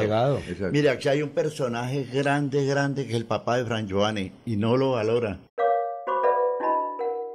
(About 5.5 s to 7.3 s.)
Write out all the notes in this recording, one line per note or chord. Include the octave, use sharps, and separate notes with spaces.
A#4 C#5 F5 D6
F#4 C5 B5 C#6 D6
A4 B4 D5 E5 F#5 B5
D4 E4 F#4 D#5 A5 B5
A#4 F#5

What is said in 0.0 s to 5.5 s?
Legado. Mira, aquí hay un personaje grande, grande que es el papá de Fran Giovanni y no lo valora.